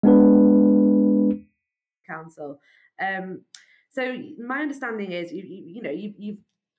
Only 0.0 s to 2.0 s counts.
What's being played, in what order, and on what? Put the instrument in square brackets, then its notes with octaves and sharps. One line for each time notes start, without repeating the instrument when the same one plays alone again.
[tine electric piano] G#3 B3 D4 B4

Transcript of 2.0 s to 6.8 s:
Council. Um, so my understanding is you you, you know you, you've